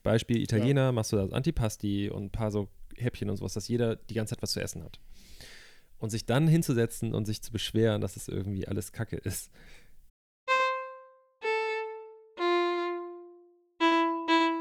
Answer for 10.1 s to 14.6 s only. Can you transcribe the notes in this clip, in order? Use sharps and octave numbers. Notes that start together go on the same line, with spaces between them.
C5
A4
F4
E4
E4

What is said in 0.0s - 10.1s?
Beispiel Italiener, ja. machst du das Antipasti und ein paar so Häppchen und sowas, dass jeder die ganze Zeit was zu essen hat. Und sich dann hinzusetzen und sich zu beschweren, dass es irgendwie alles Kacke ist,